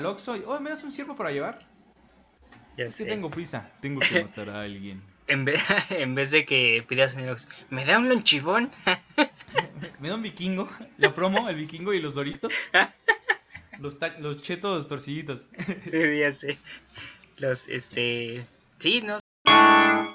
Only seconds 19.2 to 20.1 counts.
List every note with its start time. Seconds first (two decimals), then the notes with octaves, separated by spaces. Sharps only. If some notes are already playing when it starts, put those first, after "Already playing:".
19.47 A2 G#3 D4 C#6